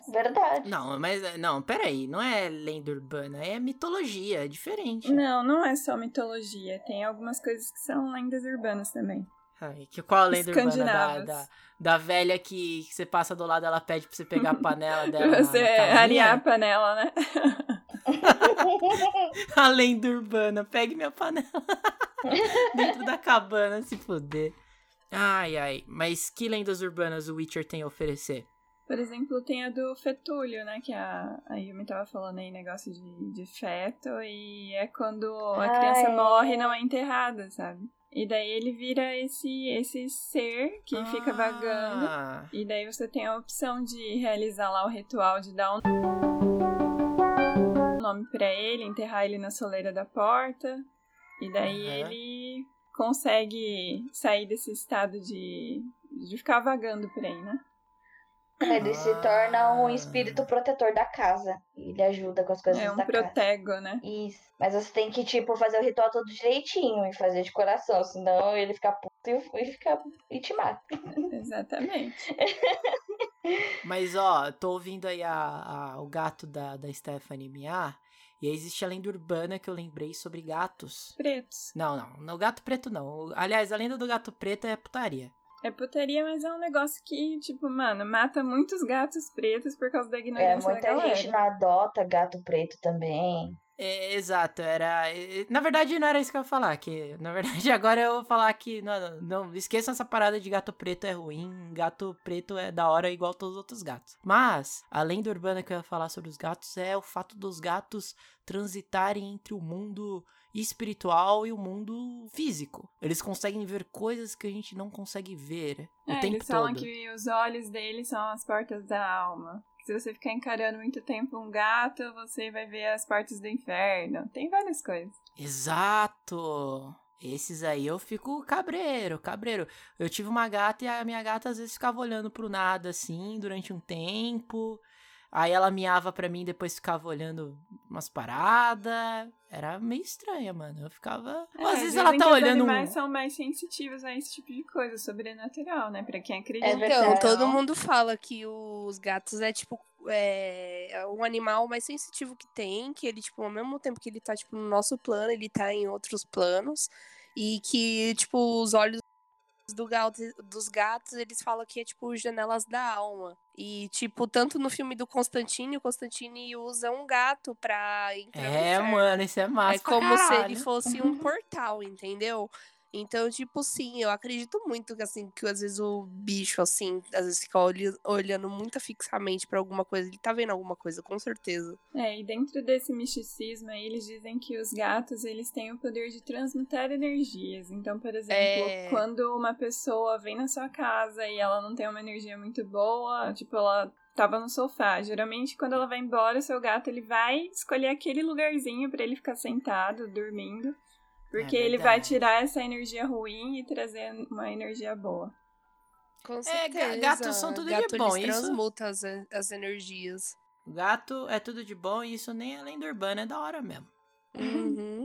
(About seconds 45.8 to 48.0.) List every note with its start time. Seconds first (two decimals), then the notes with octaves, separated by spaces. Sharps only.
45.85 G3 A5
46.03 F#4
46.23 D4
46.41 G3
46.60 F#4
46.80 D4
46.99 D4
47.18 F#4
47.37 C#4 G5
47.56 G3
47.75 C#4